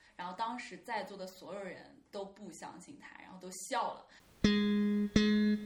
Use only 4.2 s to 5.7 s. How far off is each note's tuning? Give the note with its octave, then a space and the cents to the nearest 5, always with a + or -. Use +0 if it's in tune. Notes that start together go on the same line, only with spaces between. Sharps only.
G#3 -10
G#3 +25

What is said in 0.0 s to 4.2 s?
然后当时在座的所有人都不相信他，然后都笑了。